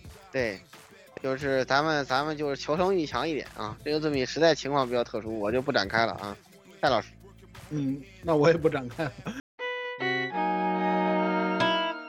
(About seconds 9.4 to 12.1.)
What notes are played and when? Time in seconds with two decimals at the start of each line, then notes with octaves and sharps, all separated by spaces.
9.59 B4
10.00 C3 F#4 B6
10.33 F#3 A#3 D#4 G#5
10.76 D#5 G#5
11.20 F6
11.60 E4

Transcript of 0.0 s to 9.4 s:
对，就是咱们咱们就是求生欲强一点啊，这个作品实在情况比较特殊，我就不展开了啊，蔡老师，嗯，那我也不展开了。